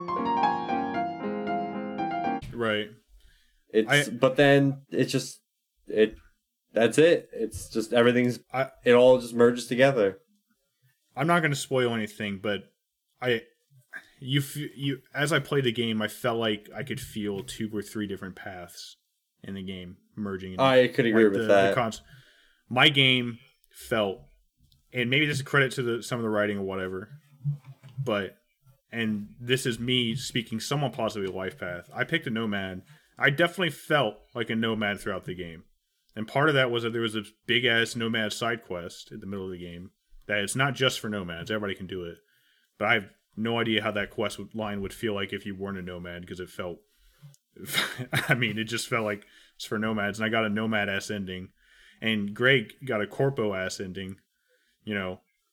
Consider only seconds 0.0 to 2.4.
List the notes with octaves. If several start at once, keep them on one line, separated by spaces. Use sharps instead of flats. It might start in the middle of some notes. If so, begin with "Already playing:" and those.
Already playing: F3 C#6
C6
A#3 C#4
A#5
G5
F3 G#5
A#3 C#4 G5
E3 F5
G#3 C4
E3 F5
G#3 C4
E3 G5
F5
A#3 C#4 G5